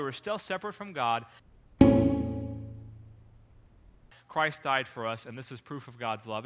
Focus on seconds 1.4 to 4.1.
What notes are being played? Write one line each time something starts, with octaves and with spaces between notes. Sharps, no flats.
E2 A2 C4 C#4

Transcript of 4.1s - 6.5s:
Christ died for us, and this is proof of God's love.